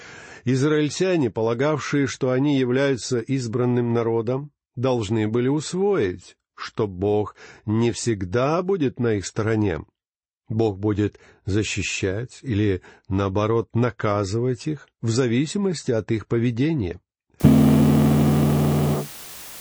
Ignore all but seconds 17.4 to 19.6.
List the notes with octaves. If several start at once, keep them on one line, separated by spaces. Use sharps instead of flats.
F2 D3 A3 C4